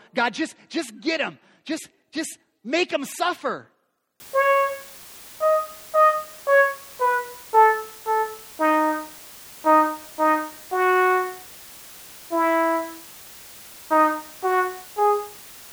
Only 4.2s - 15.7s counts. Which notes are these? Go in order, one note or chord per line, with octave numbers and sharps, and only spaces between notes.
C#5
D#5
D#5
C#5
B4
A4
A4
D#4
D#4
D#4
F#4
E4
D#4
F#4
G#4